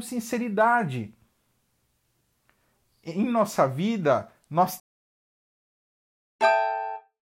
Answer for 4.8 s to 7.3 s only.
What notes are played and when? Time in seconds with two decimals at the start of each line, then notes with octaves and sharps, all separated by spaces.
6.41 A4 E5 G5 D#6